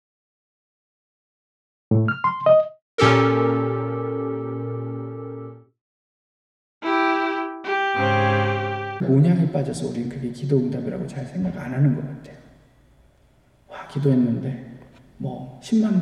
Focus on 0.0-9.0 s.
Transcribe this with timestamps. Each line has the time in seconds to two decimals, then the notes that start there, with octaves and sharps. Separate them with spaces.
1.91 A2
2.08 F6
2.24 C6
2.46 D#5
2.98 A#2 C#4 G4 A4 A#4
6.82 E4 G4
7.65 G4
7.95 G#2 C#3 C4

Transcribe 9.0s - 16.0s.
모양이 빠져서 우리는 그게 기도 응답이라고 잘 생각 안 하는 것 같아요. 와, 기도했는데 뭐 10만